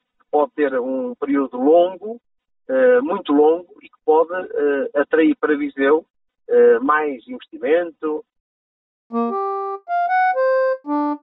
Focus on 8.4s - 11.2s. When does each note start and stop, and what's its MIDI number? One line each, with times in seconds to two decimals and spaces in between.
9.13 9.29 58
9.30 9.75 67
9.89 10.06 77
10.09 10.31 78
10.35 10.72 72
10.87 11.12 62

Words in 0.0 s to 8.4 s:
que pode ter um período longo, muito longo, e que pode atrair para Viseu mais investimento,